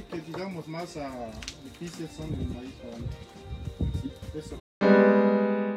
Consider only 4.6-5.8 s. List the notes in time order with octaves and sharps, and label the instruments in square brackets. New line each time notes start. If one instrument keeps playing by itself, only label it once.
[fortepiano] G3 G#3 B3